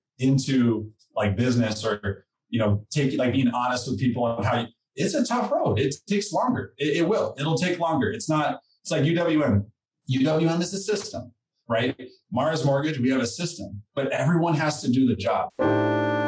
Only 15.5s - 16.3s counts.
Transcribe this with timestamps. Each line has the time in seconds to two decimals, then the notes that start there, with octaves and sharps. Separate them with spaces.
15.59 A2 A3 D4 D#4 G4 C5